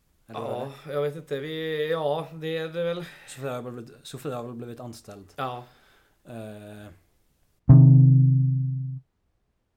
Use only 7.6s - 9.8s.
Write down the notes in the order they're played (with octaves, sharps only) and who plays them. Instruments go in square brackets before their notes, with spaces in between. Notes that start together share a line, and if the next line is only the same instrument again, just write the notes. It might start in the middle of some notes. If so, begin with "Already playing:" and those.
[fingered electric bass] C3 D#3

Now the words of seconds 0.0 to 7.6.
Eller Ja, jag vet inte. Vi, ja, det är det väl. Sofia har, väl blivit, Sofia har väl blivit anställd. Ja. Eh,